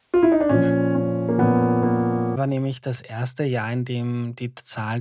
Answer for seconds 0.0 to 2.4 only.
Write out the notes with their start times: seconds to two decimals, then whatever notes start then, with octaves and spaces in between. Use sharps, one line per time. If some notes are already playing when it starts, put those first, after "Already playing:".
0.14 F4
0.23 E4
0.32 D#4
0.40 D4
0.49 A#2 F3 C#4
0.95 C#4
1.29 A#3
1.38 A#2 F3 B3
1.83 A#3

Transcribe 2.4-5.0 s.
war nämlich das erste Jahr, in dem die Zahl